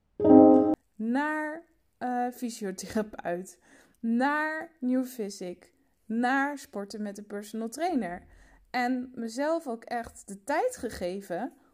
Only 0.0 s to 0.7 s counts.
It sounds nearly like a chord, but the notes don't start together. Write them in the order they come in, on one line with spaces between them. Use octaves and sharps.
G#4 D#4 C4